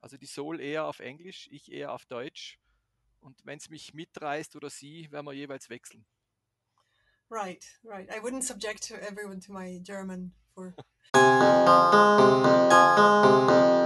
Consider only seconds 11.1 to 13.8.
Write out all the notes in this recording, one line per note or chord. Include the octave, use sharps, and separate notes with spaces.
C3 G#5
F2
F3
G#3
C3
F2
F3 G#5
G#3
C3
F2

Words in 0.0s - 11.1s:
Also die Soul eher auf Englisch, ich eher auf Deutsch. Und wenn es mich mitreißt oder sie, werden wir jeweils wechseln. Right, right. I wouldn't subject everyone to my German for